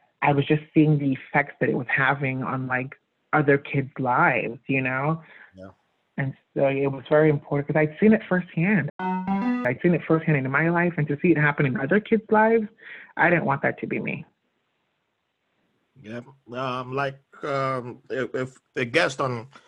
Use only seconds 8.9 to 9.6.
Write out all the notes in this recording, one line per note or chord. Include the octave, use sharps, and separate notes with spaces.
F#3
G3
B3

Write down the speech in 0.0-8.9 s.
I was just seeing the effects that it was having on like other kids lives you know and so it was very important because I'd seen it firsthand.